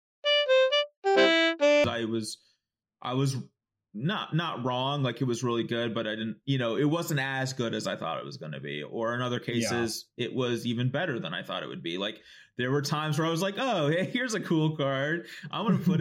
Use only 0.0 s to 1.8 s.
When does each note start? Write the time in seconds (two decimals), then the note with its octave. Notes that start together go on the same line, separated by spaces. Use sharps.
0.25 D5
0.48 C5
0.72 D5
1.05 G4
1.16 G3 C4 E4
1.62 D4